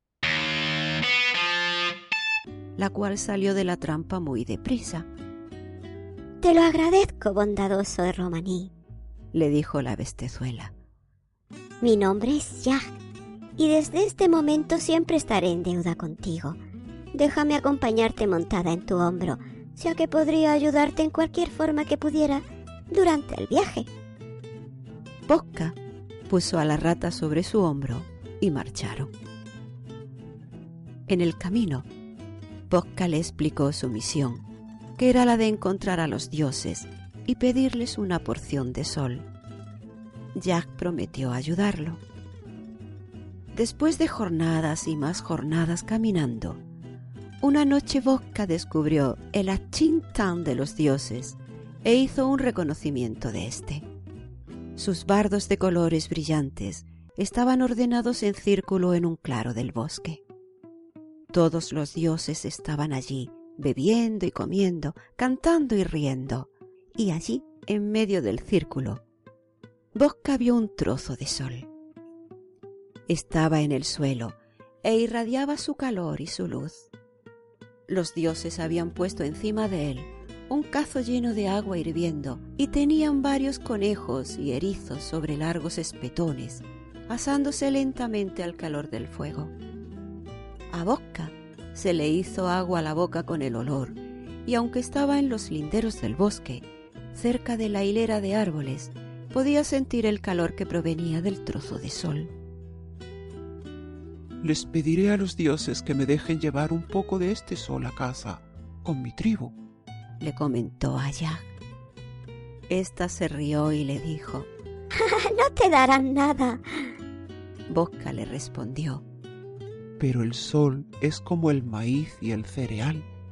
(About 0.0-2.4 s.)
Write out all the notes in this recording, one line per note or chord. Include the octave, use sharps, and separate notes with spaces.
D#2
B3
F3
A5